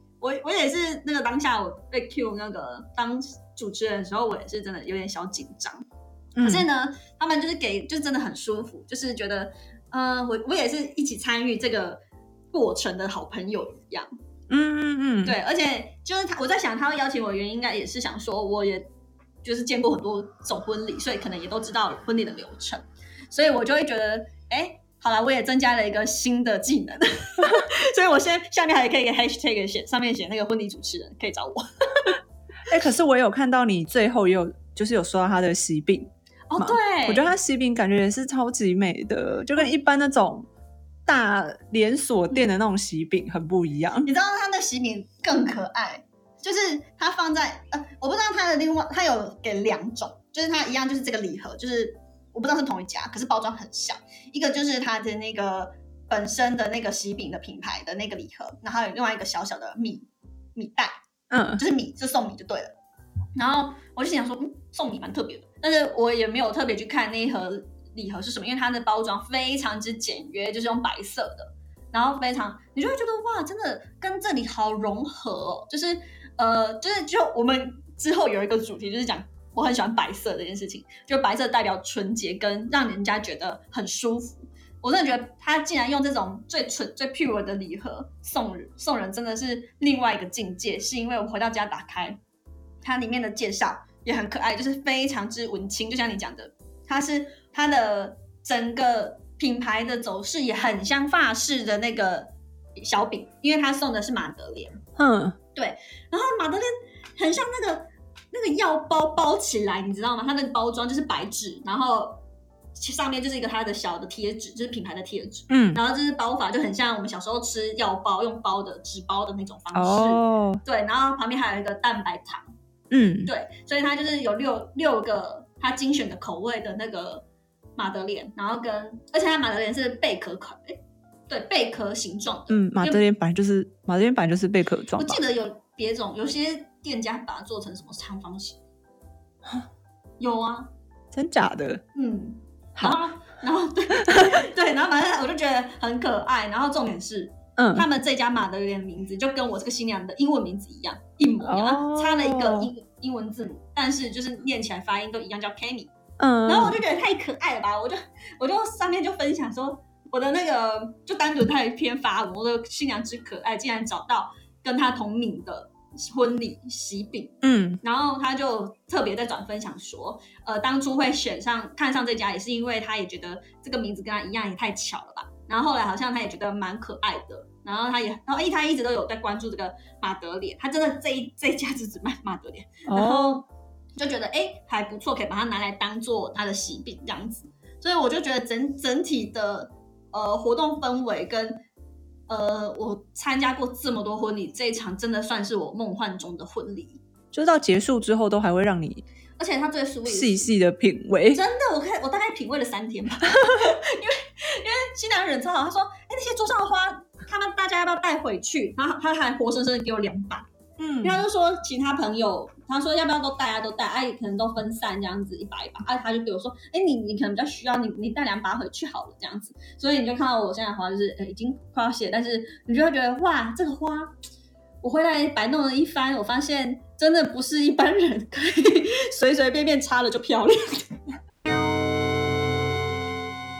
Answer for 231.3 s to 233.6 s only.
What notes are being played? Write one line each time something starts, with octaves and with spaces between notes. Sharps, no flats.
F#2 C3 D#4 A4 F#5 C6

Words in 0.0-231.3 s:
我我也是那个当下我被 Q 那个当 主持人的时候，我也是真的有点小紧张。可是呢，他们就是给，就真的很舒服，就是觉得，呃，我我也是一起参与这个过程的好朋友一样。嗯嗯嗯，对，而且就是他，我在想他会邀请我的原因，应该也是想说，我也就是见过很多种婚礼，所以可能也都知道婚礼的流程，所以我就会觉得，哎，好了，我也增加了一个新的技能，所以我现在下面还可以一个 hashtag 写上面写那个婚礼主持人可以找我。哎、可是我有看到你最后也有就是有说到他的喜饼，哦，对，我觉得他喜饼感觉也是超级美的，就跟一般那种大连锁店的那种喜饼很不一样。你知道它的喜饼更可爱，就是它放在呃，我不知道它的另外它有给两种，就是它一样就是这个礼盒，就是我不知道是同一家，可是包装很像。一个就是它的那个本身的那个喜饼的品牌的那个礼盒，然后有另外一个小小的米米袋，嗯就是米就送米就对了。然后我就想说，嗯，送米蛮特别的，但是我也没有特别去看那一盒礼盒是什么，因为它的包装非常之简约，就是用白色的，然后非常你就会觉得哇，真的跟这里好融合哦，就是呃，就是就我们之后有一个主题就是讲。我很喜欢白色这件事情，就白色代表纯洁，跟让人家觉得很舒服。我真的觉得他竟然用这种最纯、最 pure 的礼盒送人，送人真的是另外一个境界。是因为我回到家打开它里面的介绍也很可爱，就是非常之文青，就像你讲的，它是它的整个品牌的走势也很像法式的那个小饼，因为它送的是马德莲，嗯，对然后马德莲很像那个那个药包包起来，你知道吗？它那个包装就是白纸，然后上面就是一个它的小的贴纸，就是品牌的贴纸。嗯，然后就是包法就很像我们小时候吃药包用包的纸包的那种方式，哦，对，然后旁边还有一个蛋白糖，嗯，对，所以它就是有六六个它精选的口味的那个马德莲，然后跟而且它马德莲是贝壳款，哎，对，贝壳形状的，嗯，马德莲本来就是马德莲本来就是贝壳状我记？得有别种，有些店家把它做成什么长方形，有啊，真假的？嗯，然好，后然后对对，然后反正我就觉得很可爱，然后重点是。嗯，他们这家马德莲的名字就跟我这个新娘的英文名字一样，一模一样，哦差了一个英英文字母，但是就是念起来发音都一样，叫 Kenny。嗯，然后我就觉得太可爱了吧，我就我就上面就分享说我的那个就单独他一篇发文，我的新娘之可爱，竟然找到跟他同名的婚礼喜饼，嗯。然后他就特别在转分享说，呃，当初会选上看上这家，也是因为他也觉得这个名字跟他一样，也太巧了吧。然后后来好像他也觉得蛮可爱的，然后他也，然后一他一直都有在关注这个马德莲，他真的这一 这一家子只卖马德莲，然哦，后就觉得哎还不错，可以把它拿来当做他的喜饼这样子。所以我就觉得整整体的呃活动氛围跟呃我参加过这么多婚礼，这一场真的算是我梦幻中的婚礼。就到结束之后都还会让你 而且他最 sweet 细细的品味。真的，我看我大概品味了三天吧，因为因为新娘人超好，他说，哎、那些桌上的花，他们大家要不要带回去？然后他还活生生的给我两把，嗯因为他就说其他朋友，他说要不要都带啊，都带，哎、可能都分散这样子一把一把，哎、他就对我说，哎、你你可能比较需要，你你带两把回去好了这样子，所以你就看到我现在的花就是、呃已经快要谢，但是你就会觉得哇，这个花。我回来摆弄了一番，我发现真的不是一般人可以随随便便插了就漂亮。